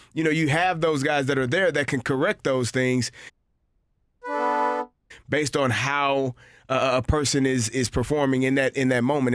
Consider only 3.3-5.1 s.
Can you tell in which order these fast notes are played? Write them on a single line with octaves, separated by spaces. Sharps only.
B4 D4 A4 B3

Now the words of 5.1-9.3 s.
based on how uh, a person is is performing in that in that moment.